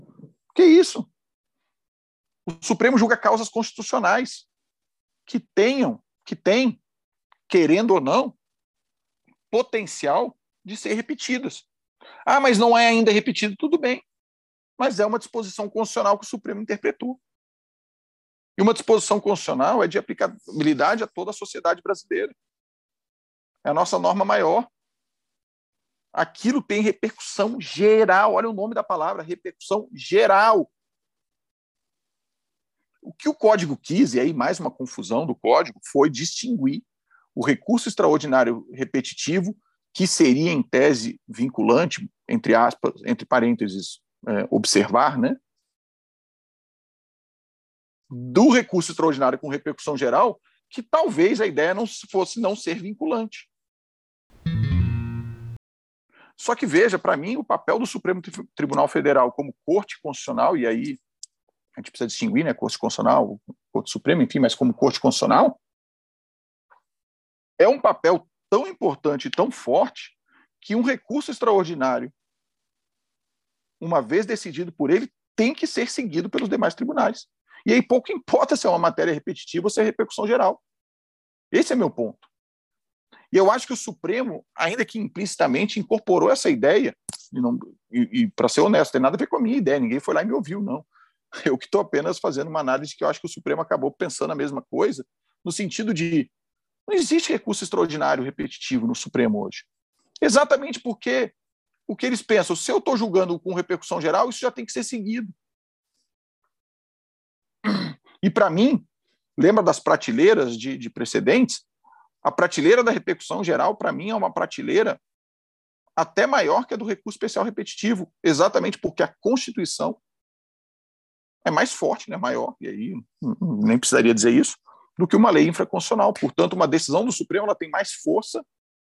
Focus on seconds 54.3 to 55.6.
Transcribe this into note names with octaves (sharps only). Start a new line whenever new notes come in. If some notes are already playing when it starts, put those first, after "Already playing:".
E3
A2
C#3
F2
A#2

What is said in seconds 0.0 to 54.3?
Que isso? O Supremo julga causas constitucionais que tenham, que têm, querendo ou não, potencial de ser repetidas. Ah, mas não é ainda repetido, tudo bem mas é uma disposição constitucional que o Supremo interpretou. E uma disposição constitucional é de aplicabilidade a toda a sociedade brasileira. É a nossa norma maior. Aquilo tem repercussão geral. Olha o nome da palavra, repercussão geral. O que o código quis, e aí mais uma confusão do código, foi distinguir o recurso extraordinário repetitivo, que seria em tese vinculante, entre aspas, entre parênteses, é, observar, né? Do recurso extraordinário com repercussão geral, que talvez a ideia não fosse não ser vinculante.